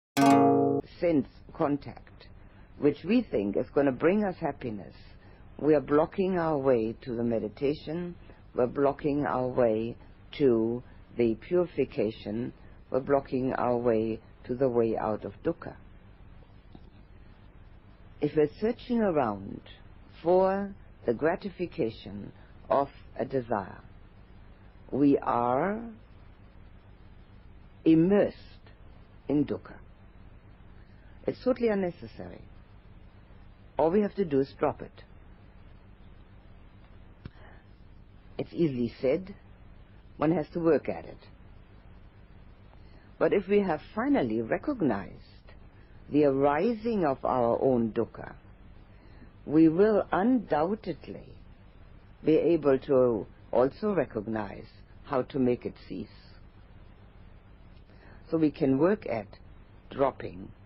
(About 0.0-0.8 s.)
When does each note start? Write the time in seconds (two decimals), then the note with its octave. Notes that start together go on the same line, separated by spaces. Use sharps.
0.17 C#3
0.21 A#3
0.26 C#4
0.30 A2